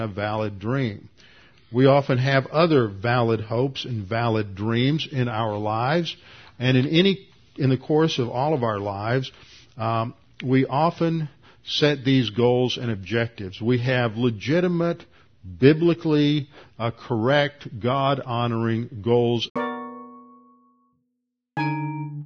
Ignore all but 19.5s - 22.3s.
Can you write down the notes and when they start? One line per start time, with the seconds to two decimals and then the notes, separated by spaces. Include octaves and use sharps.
19.56 B3 A#4 D5 C#6
21.57 D3 D#4 G#5 A#5 D7